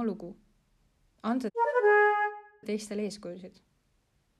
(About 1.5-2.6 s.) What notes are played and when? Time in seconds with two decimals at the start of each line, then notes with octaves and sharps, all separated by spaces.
1.57 A#4
1.65 D5
1.73 B4
1.81 G#4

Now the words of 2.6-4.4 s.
teistele eeskujusid.